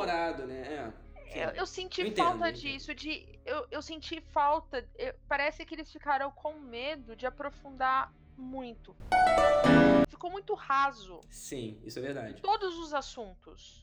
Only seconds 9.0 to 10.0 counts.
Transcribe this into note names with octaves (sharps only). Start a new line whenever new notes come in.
F#5
E5
D5
E2 C#3 E3 G3 D5